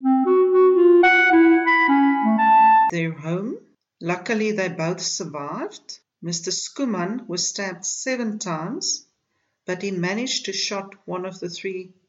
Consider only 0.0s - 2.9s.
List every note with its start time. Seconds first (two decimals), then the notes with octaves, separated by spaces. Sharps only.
0.03 C4
0.26 F#4
0.52 F#4
0.75 F4
1.03 F#5
1.32 E4
1.66 B5
1.89 C#4
2.24 A3
2.38 A5